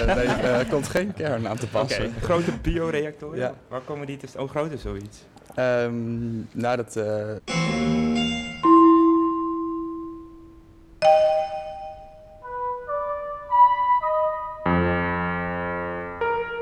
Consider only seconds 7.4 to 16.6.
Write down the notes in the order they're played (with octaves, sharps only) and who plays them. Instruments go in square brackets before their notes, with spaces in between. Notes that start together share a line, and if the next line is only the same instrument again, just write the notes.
[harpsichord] E3 C4 F#4
D#2
F5
[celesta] E4 C6
[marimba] D#5 G5
[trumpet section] B4
D5
B5
D#5
[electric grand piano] F2
A#4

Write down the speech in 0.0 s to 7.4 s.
nee, er komt geen kern aan te passen. Okay. Grote bioreactoren? Ja. Waar komen die te Hoe groot is zoiets? Um, nou, dat,